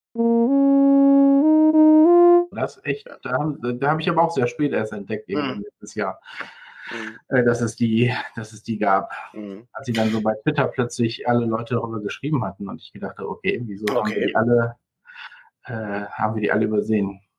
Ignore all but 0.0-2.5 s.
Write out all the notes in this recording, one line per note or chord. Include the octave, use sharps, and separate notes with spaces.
A#3
C#4
D#4
D#4
F4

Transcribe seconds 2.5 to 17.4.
Das echt, da, haben, da habe ich aber auch sehr spät erst entdeckt, mhm. letztes Jahr. Mhm. Äh, dass es die, dass es die gab. Mhm. Als sie dann so bei Twitter plötzlich alle Leute darüber geschrieben hatten und ich gedacht, okay, wieso okay. haben wir die alle, äh, haben wir die alle übersehen?